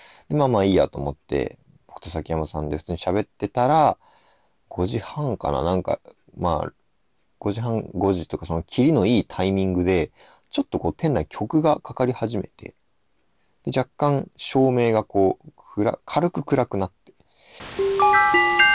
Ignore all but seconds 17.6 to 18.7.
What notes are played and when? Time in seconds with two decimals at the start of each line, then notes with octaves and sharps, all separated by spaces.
17.79 G4
18.00 G#5 D6
18.13 E6 G6 B6
18.34 F4 B6 F7
18.59 G6 C7 F7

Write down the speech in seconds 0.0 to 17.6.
で、まあまあいいやと思って、僕と崎山さんで普通に喋ってたら、5時半かな？なんか、まあ、5時半、5時とかその切りのいいタイミングで、ちょっとこう店内曲がかかり始めて、で、若干照明がこう、暗、軽く暗くなって。